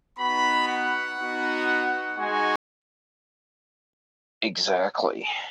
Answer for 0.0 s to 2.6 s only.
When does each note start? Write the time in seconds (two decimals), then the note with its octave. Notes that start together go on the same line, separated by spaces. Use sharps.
0.18 B3 D#4 F#4 B5
0.67 F#5
1.17 B3 D#4 F#4
2.17 G#3 D#4 F#4 G#5